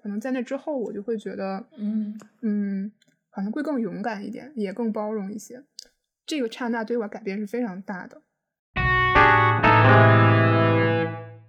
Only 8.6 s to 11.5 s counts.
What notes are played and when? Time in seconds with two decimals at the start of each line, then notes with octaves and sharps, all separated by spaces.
8.77 B1 F#2 F#4
9.15 A2 D4 G4 G#4
9.64 A2 E3 D#4 A4
9.85 C3 G#3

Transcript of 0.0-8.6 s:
可能在那之后，我就会觉得，嗯嗯，好像会更勇敢一点，也更包容一些。这个刹那对我改变是非常大的。